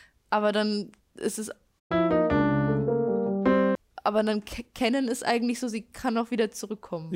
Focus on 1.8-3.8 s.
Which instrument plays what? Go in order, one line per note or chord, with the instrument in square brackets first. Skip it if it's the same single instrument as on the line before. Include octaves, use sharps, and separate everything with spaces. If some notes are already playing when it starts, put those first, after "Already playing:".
[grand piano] F3 [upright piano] E4
[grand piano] A#3 [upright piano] D#4
[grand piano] C#2 [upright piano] D4
[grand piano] C#3
A3
A#3
G3
G3
[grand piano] G3 [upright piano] C4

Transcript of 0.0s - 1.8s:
Aber dann ist es,